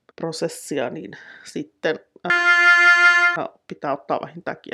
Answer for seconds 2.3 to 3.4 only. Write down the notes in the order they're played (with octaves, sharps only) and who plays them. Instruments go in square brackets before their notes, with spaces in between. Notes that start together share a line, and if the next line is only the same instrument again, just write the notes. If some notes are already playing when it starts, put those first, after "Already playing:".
Already playing: [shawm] F4